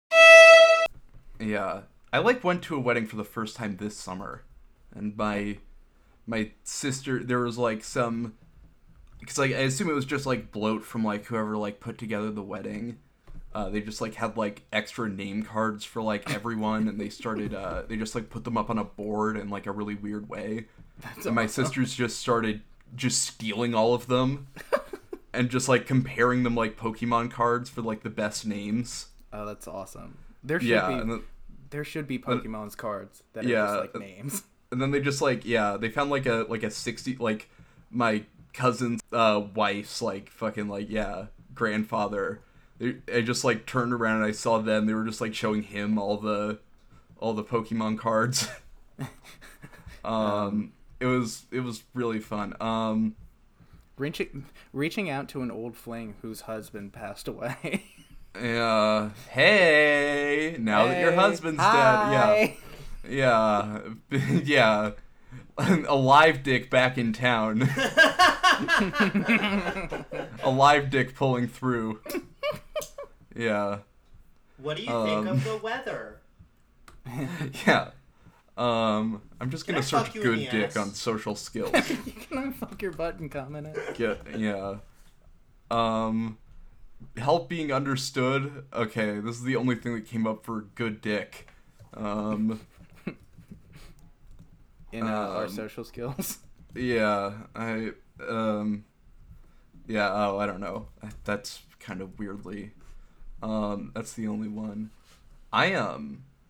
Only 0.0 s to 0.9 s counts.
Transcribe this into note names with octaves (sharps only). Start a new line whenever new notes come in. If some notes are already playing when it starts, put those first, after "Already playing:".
E5